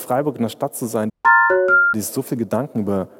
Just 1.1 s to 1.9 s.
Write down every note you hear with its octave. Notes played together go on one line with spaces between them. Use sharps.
A#5 C6 F6 A6
F#4 C#5 F#6
F6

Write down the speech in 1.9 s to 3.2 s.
die sich so viel Gedanken über